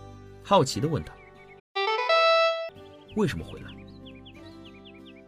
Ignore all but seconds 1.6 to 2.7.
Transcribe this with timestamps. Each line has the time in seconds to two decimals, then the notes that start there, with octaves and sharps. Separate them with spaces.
1.76 G4
1.87 A4
1.98 B4
2.09 E5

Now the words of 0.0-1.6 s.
好奇的问他